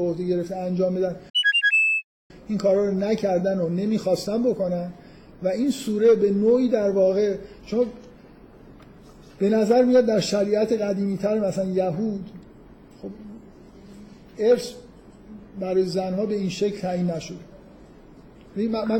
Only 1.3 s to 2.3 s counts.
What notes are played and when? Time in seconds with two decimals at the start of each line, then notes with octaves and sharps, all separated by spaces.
1.35 F#7
1.44 G#6
1.53 F7
1.63 G#6
1.72 E7